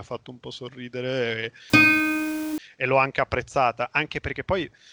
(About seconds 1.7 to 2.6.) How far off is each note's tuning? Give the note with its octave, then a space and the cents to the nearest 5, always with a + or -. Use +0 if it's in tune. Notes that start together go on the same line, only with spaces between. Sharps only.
D#4 -10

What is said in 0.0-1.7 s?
fatto un po' sorridere e,